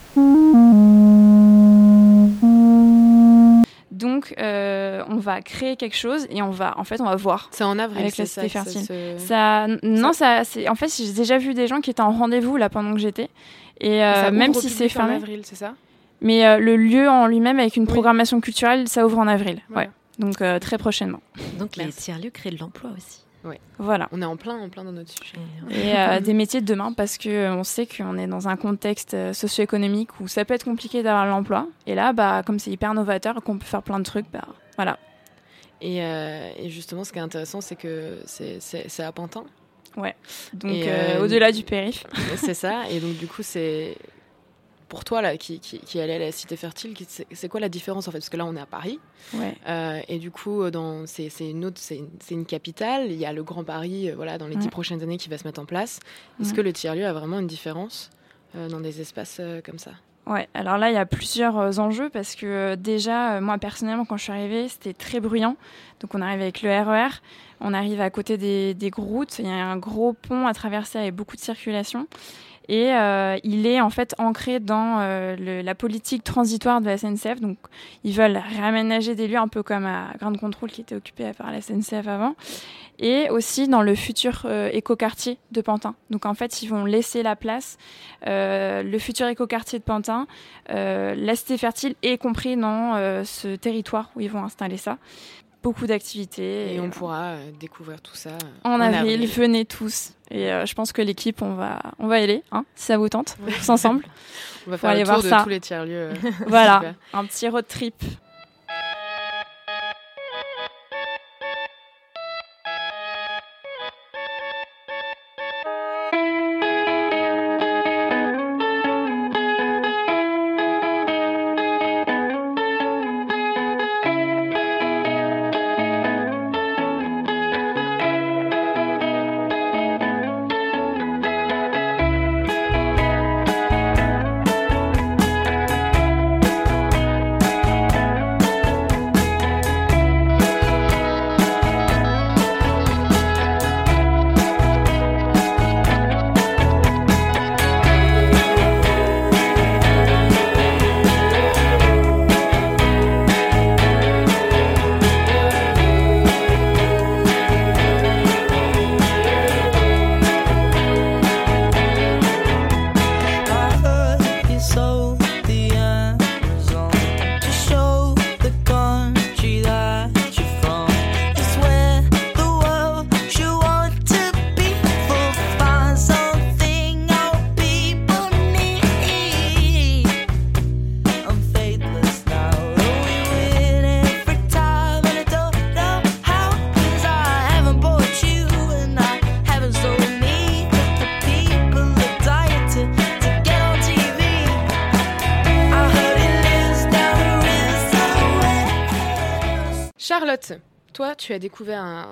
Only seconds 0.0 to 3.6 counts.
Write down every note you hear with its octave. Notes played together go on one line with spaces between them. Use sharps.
C#4
D#4
A#3
G#3
A#3